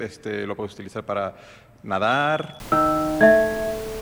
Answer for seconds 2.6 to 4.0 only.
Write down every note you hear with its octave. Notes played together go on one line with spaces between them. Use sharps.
D#3 E6
A3 E5 G#6